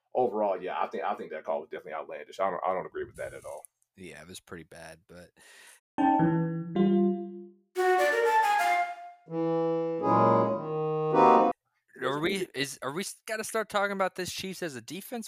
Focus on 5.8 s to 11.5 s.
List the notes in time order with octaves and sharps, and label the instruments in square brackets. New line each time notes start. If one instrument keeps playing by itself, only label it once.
[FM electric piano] C#4 D#4 G5 A5
E3
G3 F4
[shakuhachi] F#4
D5
A#4
A5
G#5
F5
[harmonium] E3
A#2 F#3 G#3 C#4 E4 G#4
D#3
A#3 C4 D#4 F#4 G4 B4